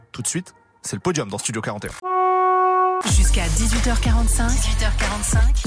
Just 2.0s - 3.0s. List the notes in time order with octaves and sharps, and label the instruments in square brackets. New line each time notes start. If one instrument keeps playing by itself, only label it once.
[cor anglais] F#4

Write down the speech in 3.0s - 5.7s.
Jusqu'à 18h45. 18h45.